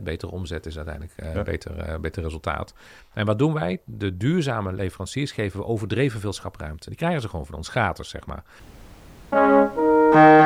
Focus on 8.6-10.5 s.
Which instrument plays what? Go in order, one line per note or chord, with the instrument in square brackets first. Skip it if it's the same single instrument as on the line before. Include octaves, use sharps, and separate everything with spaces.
[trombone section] G#3 C#4
D#4 A#4
[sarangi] D#3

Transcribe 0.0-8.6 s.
Betere omzet is uiteindelijk Ja. beter, eh, beter resultaat. En wat doen wij? De duurzame leveranciers geven we overdreven veel schapruimte. Die krijgen ze gewoon van ons gratis, zeg maar.